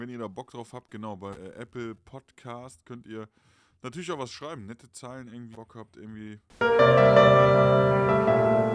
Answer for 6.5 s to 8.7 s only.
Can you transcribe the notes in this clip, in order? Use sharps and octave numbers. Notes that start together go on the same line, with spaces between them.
A#3 A#4
C3 D5
G3 E5
C3 D5
G3
C3
G3
G3
A3 E5
A#2 E5
A3